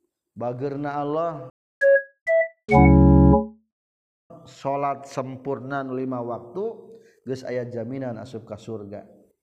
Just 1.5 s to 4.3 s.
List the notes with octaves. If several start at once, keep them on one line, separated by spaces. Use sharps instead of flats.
C#5
E5
D2 C#3 F#3 C#4 E4 F#5